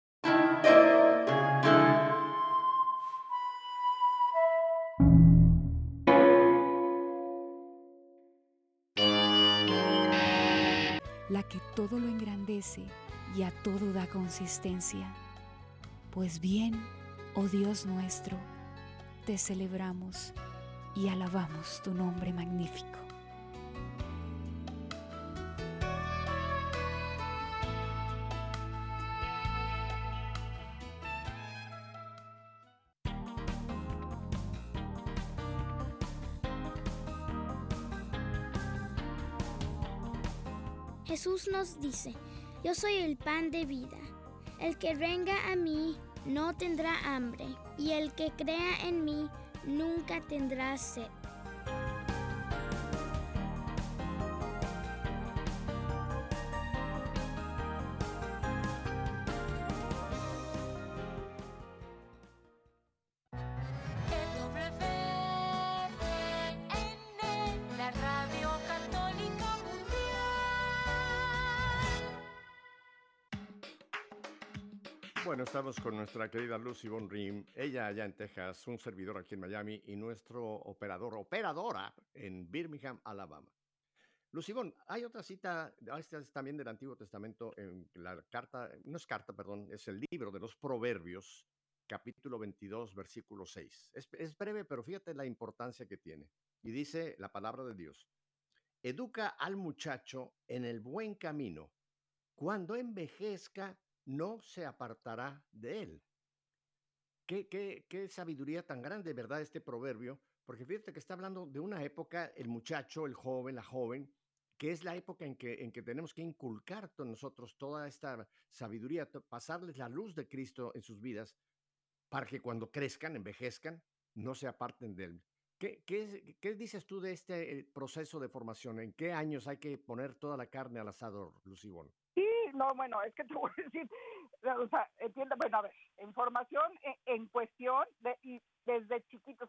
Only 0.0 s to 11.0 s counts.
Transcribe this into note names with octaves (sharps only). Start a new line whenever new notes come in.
D#3 D#4 E4 A5
A#3 E4 C5 D5 D#5
C#3 G#4
D3 F3 G#3 E4 G#4 A4
C6
B5
E5
D#1 A#2 E3 C#4
C#4 F4 B4
G#2 D5
G#2 D#3 F#3 C6
G2 D#4